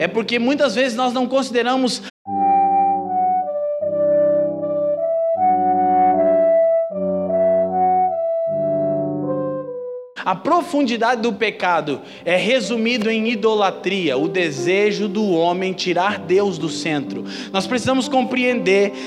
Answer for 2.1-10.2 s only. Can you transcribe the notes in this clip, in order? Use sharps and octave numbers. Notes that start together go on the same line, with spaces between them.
G2 F#3 G5
F#5
D5
G2 E3 D5
D5
E5
G2 F#3 F#5
F#5
E5
F#2 F#3 D5
E5
F#5
E5
G2 D3 F#3
C5
B4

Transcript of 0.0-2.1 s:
É porque muitas vezes nós não consideramos